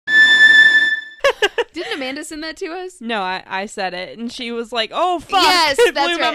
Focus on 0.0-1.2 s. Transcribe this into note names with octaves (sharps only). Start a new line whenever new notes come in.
A6